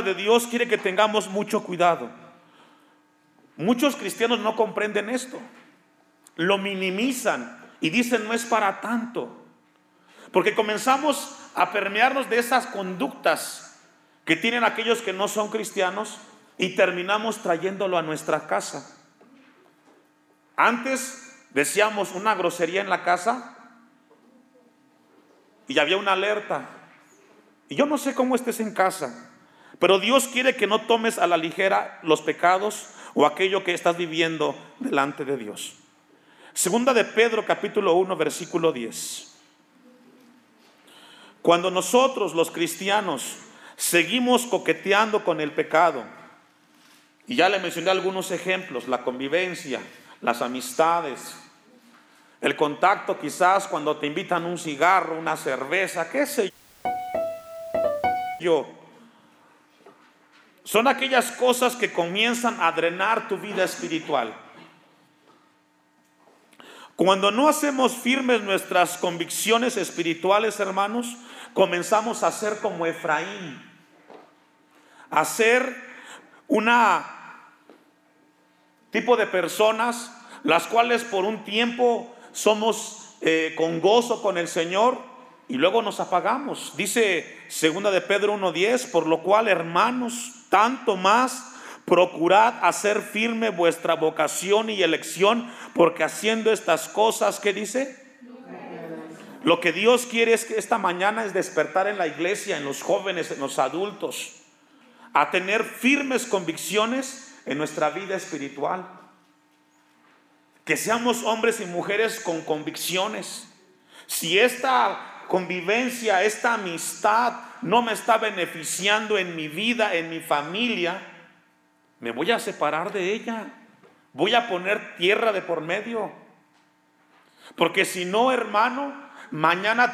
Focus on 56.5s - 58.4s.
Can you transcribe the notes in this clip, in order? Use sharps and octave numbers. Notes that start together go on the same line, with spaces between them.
F#5
E5
E5
D5
F#5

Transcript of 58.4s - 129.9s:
yo, son aquellas cosas que comienzan a drenar tu vida espiritual. Cuando no hacemos firmes nuestras convicciones espirituales, hermanos, comenzamos a ser como Efraín, a ser una tipo de personas las cuales por un tiempo somos eh, con gozo con el Señor y luego nos apagamos. Dice segunda de Pedro 1:10, por lo cual, hermanos, tanto más procurad hacer firme vuestra vocación y elección, porque haciendo estas cosas, ¿qué dice? Lo que Dios quiere es que esta mañana es despertar en la iglesia, en los jóvenes, en los adultos, a tener firmes convicciones en nuestra vida espiritual. Que seamos hombres y mujeres con convicciones. Si esta convivencia, esta amistad no me está beneficiando en mi vida, en mi familia, me voy a separar de ella. Voy a poner tierra de por medio. Porque si no, hermano, mañana